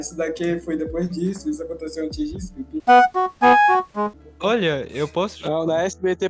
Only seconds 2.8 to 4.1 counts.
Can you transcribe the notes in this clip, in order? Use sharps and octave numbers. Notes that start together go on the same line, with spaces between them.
B3 F#5
F#4
B3 G#5
F#4
G#3